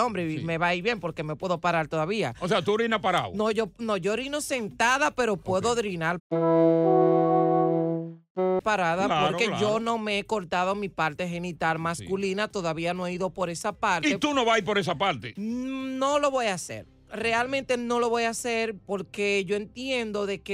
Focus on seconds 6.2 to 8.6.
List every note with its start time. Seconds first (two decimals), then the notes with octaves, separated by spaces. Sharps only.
6.32 E3 E4
6.84 F#4
8.38 F#3